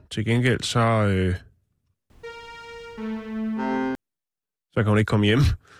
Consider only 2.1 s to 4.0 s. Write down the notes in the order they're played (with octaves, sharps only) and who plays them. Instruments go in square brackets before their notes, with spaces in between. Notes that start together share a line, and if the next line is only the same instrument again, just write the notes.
[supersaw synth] A#4
A3
[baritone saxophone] C3